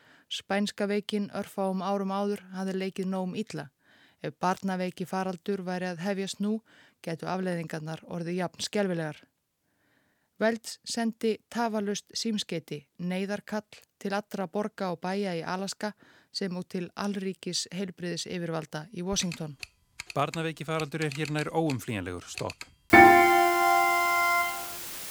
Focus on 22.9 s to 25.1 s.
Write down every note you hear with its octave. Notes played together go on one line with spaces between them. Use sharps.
F4 F5 G5 C6 A6 C#7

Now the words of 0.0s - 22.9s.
Spænska veikin örfa um árum áður hafði leikið nóm ítla. Ef barnaveiki faraldur væri að hefjast nú, getu afleðingarnar orðið jafn skjálfilegar. Velds sendi tafalust símskeiti neyðarkall til allra borga og bæja í Alaska sem út til allríkis heilbriðis yfirvalda í Washington. Barnaveiki faraldur er hérna er óumflíjanlegur, stopp.